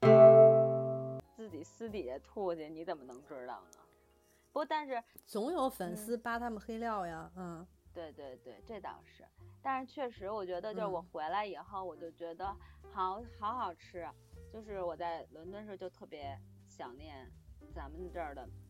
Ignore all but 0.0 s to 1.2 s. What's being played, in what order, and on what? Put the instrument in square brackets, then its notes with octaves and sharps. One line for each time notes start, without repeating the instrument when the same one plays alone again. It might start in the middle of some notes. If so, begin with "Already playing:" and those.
[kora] C3 A3